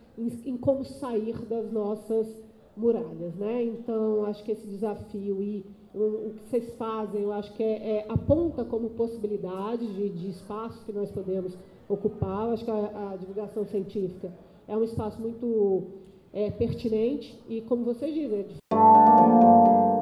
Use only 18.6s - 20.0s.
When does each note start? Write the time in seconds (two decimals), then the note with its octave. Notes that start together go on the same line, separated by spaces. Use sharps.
18.71 G2 A3
18.95 D3
19.06 A#3
19.18 F3
19.41 G2
19.65 G2